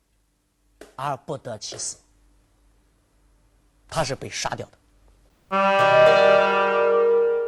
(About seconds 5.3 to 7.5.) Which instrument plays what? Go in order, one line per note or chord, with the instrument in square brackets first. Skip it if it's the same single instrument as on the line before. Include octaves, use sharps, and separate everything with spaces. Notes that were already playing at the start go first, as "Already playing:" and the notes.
[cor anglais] G3
[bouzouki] D#3 F3 F#4
[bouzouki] F#4 G#4 D5 [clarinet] A#4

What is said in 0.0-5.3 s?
而不得其死，他是被杀掉的。